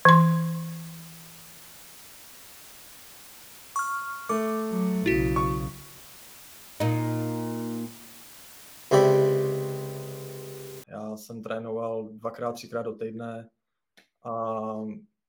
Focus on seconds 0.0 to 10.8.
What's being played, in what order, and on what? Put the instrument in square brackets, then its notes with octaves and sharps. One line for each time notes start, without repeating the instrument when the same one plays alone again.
[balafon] E3 C6
[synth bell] C#6 F6
[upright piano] A3 [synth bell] D6
[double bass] F#3
[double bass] B1 C#3 [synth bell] E4 F#4
[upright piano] C#6
[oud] A#2 D#4
[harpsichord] C#2 C3 E4 G4 D5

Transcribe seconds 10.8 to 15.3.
Já jsem trénoval dvakrát, třikrát do týdne a